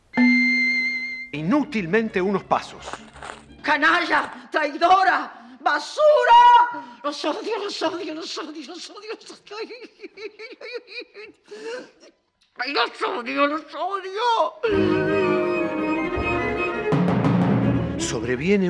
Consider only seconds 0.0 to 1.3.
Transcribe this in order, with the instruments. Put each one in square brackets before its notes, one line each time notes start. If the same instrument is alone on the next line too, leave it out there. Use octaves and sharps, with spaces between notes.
[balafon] B3 [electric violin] C7